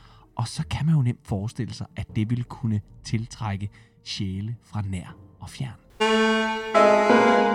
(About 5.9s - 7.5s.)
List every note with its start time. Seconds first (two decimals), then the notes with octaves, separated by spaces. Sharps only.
6.01 A3
6.75 G#3 A4 D#5 E5
7.09 A#3 B4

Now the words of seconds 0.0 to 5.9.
Og så kan man jo nemt forestille sig, at det ville kunne tiltrække sjæle fra nær og fjern.